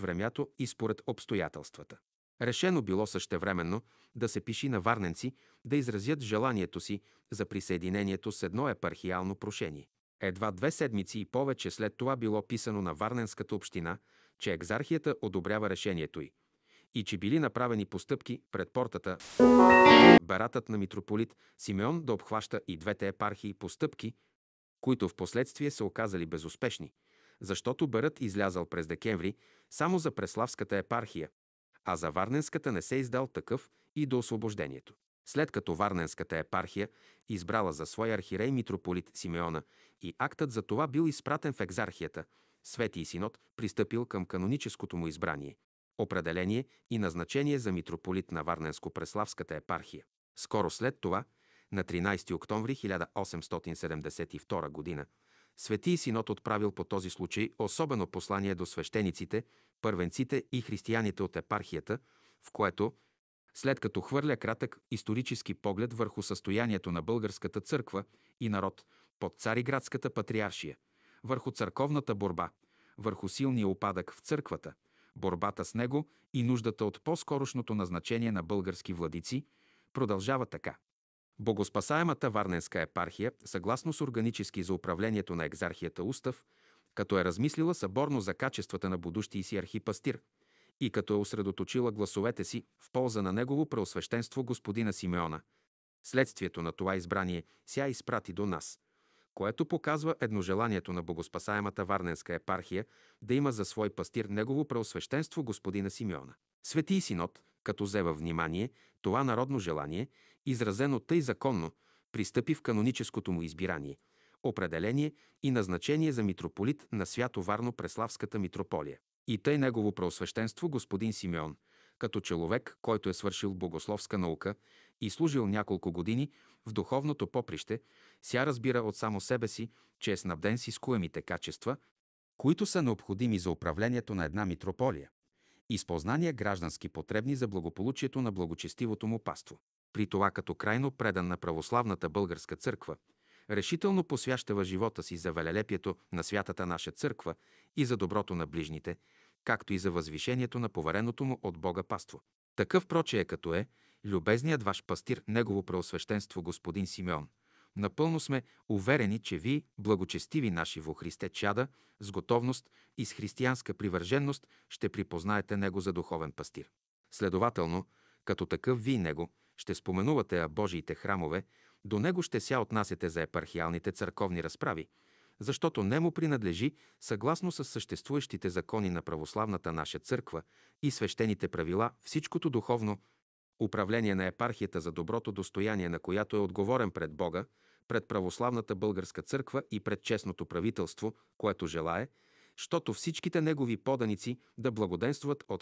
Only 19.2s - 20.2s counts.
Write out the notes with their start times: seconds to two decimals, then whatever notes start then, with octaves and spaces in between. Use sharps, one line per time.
19.40 B3 G#4
19.58 F#3
19.70 A#6 E7
19.86 A#3 D4
20.01 F3 G4